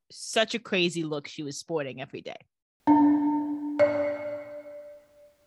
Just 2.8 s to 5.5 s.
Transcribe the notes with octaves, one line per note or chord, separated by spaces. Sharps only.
D4
D5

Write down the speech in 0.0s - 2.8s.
such a crazy look she was sporting every day.